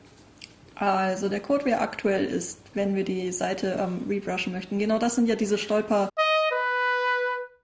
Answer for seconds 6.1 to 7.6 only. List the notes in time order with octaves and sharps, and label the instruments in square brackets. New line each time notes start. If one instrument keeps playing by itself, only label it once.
[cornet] D#5
B4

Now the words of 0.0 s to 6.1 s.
Also der Code, wie er aktuell ist, wenn wir die Seite ähm, rebrushen möchten. Genau das sind ja diese